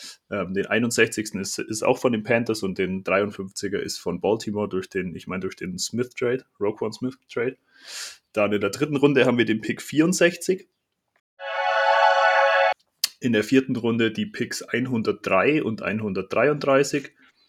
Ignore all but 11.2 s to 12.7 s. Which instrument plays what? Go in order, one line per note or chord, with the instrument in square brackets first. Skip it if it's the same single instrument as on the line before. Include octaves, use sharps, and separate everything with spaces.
[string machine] C#5 E5 F#5 G#5 A5 F#6